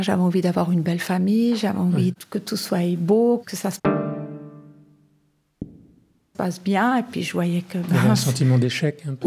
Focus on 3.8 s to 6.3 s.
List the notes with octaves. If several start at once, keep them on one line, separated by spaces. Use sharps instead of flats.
D3 D#3 G3 A3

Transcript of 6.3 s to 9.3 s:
passe bien. Et puis, je voyais que... Ben, un sentiment d'échec un peu?